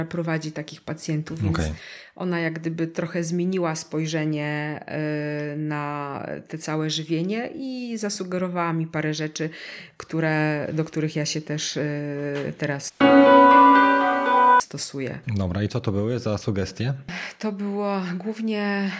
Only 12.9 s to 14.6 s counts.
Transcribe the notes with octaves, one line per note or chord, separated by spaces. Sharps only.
B3 C#4
B4
D4
G4
B3
B4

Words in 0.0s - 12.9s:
prowadzi takich pacjentów, więc okay ona jak gdyby trochę zmieniła spojrzenie e, na te całe żywienie i zasugerowała mi parę rzeczy, które, do których ja się też e, teraz